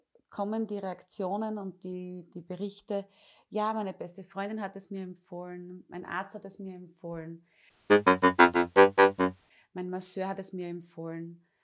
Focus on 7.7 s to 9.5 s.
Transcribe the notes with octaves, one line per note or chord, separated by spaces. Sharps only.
G#2
F#2
F#2
F2
F2
G2
G2
F#2